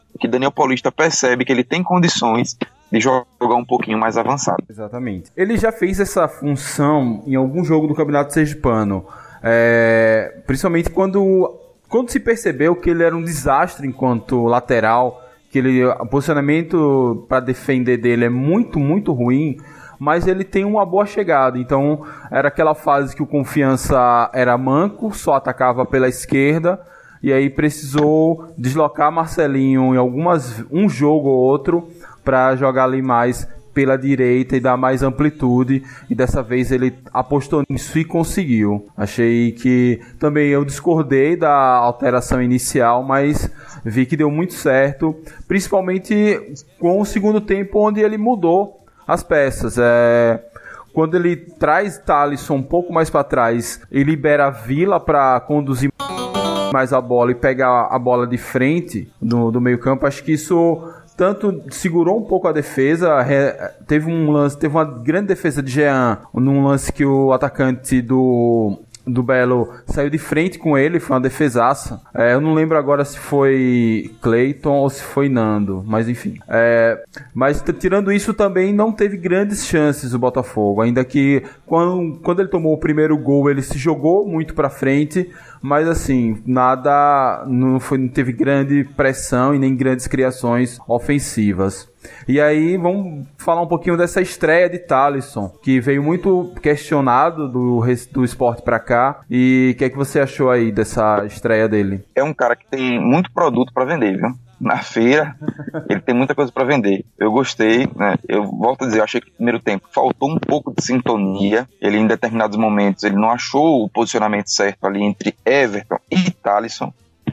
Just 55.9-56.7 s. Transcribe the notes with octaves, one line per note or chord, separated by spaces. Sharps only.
C#4
F#3
B3
G2 D4
E4
D4